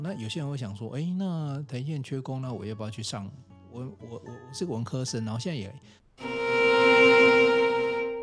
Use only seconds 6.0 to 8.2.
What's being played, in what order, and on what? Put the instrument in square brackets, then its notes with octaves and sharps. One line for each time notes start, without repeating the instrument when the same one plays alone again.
[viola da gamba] C4 A#4